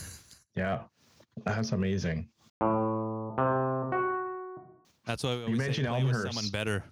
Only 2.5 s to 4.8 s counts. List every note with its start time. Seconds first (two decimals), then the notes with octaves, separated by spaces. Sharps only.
2.61 A2
3.38 C3
3.92 F#4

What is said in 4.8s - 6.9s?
That's why I always say mentioned play with someone better.